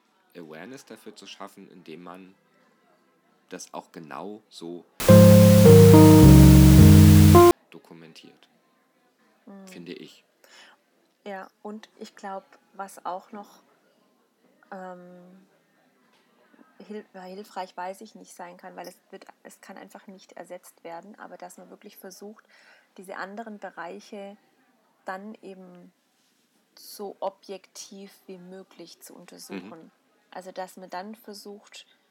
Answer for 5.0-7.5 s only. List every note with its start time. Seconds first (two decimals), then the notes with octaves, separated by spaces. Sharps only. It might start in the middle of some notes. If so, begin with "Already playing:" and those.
5.09 G#2 F3 G#3 C5
5.65 G#2 D#3 F#3 A#4
5.94 D#4
6.22 C#2 C#3 F#3
6.78 F#2 D#3 G#3
7.35 F4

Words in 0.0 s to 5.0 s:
Awareness dafür zu schaffen, indem man das auch genau so